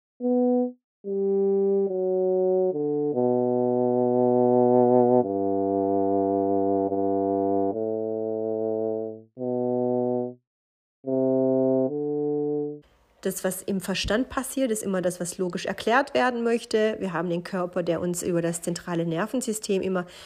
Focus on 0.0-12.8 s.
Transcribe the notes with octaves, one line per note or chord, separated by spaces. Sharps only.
B3
G3
F#3
D3
B2
G2
G2
A2
B2
C3
D3